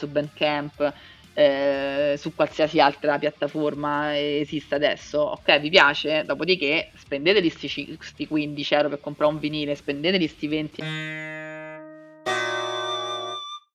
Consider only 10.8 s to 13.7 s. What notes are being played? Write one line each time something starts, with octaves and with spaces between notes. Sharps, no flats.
D#3
A#2 F#4 D#5 D6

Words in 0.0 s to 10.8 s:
su Bandcamp, eh, su qualsiasi altra piattaforma esista adesso, ok vi piace, dopodiché spendete questi 15 euro per comprare un vinile, spendete questi 20